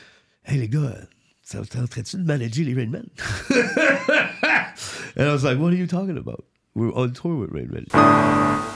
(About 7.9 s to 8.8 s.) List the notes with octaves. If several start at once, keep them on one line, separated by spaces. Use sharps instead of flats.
G1 A2 D4 D#6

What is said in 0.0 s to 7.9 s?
"Hey les gars, ça en train de manager les Rain Man?" and I was like, "What are you talking about?" We're on tour with Rain Man.